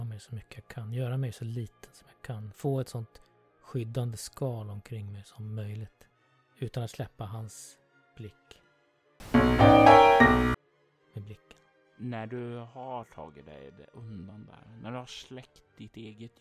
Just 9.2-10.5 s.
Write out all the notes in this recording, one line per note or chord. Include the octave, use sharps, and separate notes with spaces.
B1
A1 B3 D#4 D5 G5
A#4 C#5 E5 G5 G#5 A#5
B1 D6 A#6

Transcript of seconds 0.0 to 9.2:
mig så mycket jag kan. Göra mig så liten som jag kan. Få ett sånt skyddande skal omkring mig som möjligt. Utan att släppa hans blick